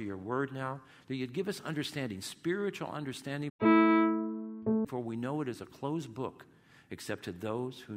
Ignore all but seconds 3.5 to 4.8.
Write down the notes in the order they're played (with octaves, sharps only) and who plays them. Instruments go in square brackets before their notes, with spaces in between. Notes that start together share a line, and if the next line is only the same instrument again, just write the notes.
[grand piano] A3 [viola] E4
[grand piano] A3